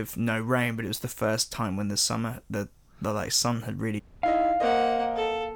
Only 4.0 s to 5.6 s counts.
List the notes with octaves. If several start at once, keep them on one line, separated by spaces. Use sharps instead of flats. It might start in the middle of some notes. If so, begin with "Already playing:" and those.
D#4 E4 D#5 F5
A#3 A#4 C5 D#5 F#5
A4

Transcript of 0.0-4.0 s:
of no rain, but it was the first time when the summer the the like sun had really